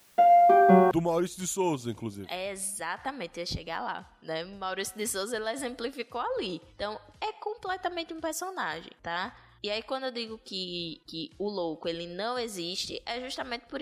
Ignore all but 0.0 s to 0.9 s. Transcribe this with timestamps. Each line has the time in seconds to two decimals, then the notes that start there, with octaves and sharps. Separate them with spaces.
0.18 F5
0.49 G4
0.69 F#3